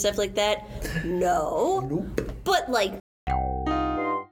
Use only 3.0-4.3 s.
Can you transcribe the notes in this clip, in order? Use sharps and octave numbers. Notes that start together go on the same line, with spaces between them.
C2 F#5 G5
D#4 F4
G2 D#5 C6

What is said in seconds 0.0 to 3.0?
stuff like that? No. nope. But, like,